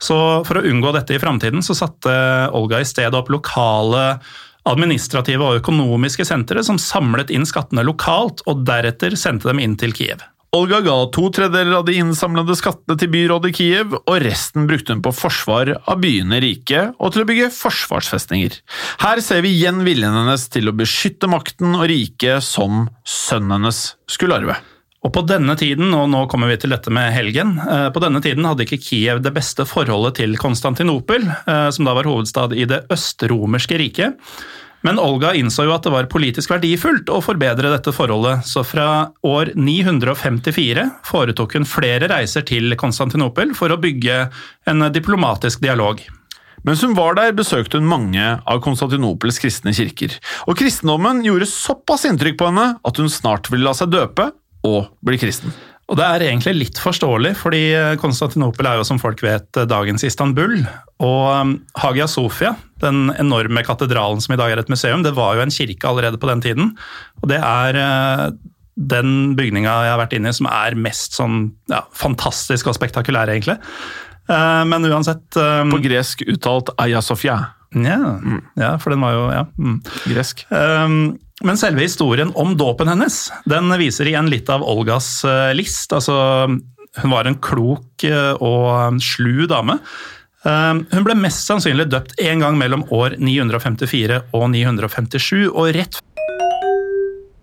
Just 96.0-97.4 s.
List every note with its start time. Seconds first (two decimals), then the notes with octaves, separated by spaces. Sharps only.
96.17 D#5
96.28 F#4
96.40 F5
96.51 F#5
96.62 G4